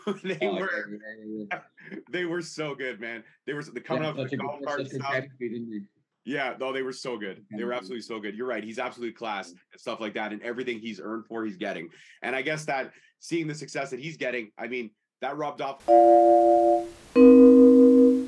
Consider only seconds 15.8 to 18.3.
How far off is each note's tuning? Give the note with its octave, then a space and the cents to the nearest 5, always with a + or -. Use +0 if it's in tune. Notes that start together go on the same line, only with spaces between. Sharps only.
F4 -35 D5 +0 F5 +25
C4 +0 D#4 +0 B4 -45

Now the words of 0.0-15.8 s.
they oh, were, yeah, yeah. they were so good, man. They were the coming yeah, up the golf cart stuff. Yeah, no, they were so good. They were absolutely so good. You're right. He's absolutely class and stuff like that. And everything he's earned for, he's getting. And I guess that seeing the success that he's getting, I mean, that rubbed off